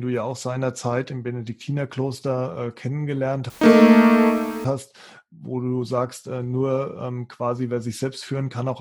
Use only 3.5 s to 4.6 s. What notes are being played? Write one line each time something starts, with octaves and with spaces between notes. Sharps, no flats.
A3 A#3 D#4